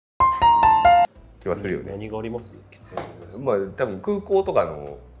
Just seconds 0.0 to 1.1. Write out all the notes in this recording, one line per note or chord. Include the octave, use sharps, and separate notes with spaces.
C6
A#5
A5
F5